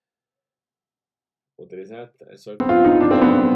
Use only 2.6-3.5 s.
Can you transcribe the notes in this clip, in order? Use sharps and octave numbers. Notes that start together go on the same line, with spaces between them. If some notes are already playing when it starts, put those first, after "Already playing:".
Already playing: B3 C4
F4
D#4
D4
C4
B3